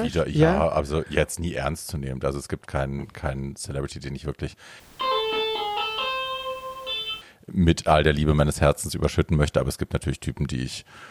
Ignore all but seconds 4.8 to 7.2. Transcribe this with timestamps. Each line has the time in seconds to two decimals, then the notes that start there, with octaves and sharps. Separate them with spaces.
5.01 C5
5.12 A4
5.33 A4
5.55 G#4
5.77 A4
5.98 C5
6.87 A4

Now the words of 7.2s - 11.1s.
mit all der Liebe meines Herzens überschütten möchte, aber es gibt natürlich Typen, die ich,